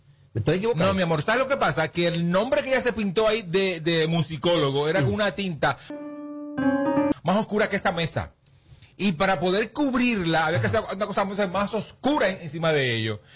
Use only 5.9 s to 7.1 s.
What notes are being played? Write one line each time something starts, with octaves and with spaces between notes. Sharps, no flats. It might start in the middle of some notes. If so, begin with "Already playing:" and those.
Already playing: D4
C4 C#4
D#4
D4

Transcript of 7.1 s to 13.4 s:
más oscura que esa mesa. Y para poder cubrirla, había que hacer una cosa más- oscura en- encima de ello.